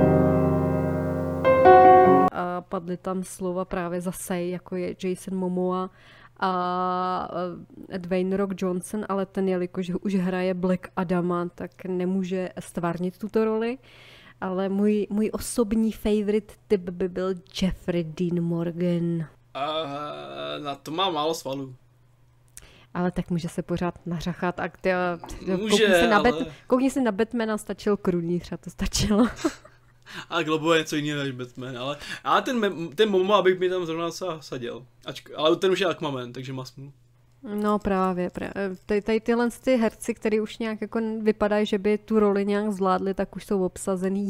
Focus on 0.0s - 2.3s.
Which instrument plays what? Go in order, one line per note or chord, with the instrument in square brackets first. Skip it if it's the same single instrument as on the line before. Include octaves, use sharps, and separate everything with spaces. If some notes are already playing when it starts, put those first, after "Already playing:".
Already playing: [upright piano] F2 C3 D#3 F#3 C5
C5
F#4
F#4
C#3 F#3 F#4